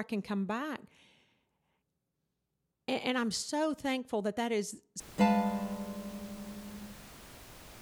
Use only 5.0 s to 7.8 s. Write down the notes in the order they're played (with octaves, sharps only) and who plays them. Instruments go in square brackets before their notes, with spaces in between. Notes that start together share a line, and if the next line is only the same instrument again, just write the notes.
[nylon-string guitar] G3 G#3 B4 F5 A5